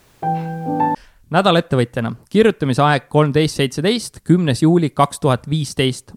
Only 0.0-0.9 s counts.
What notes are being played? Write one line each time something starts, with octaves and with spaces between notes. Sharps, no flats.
E3 G5
B3 D4
A5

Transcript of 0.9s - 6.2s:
nädalaettevõtjana, kirjutamise aeg kolmteist seitseteist, kümnes juuli kaks tuhat viisteist.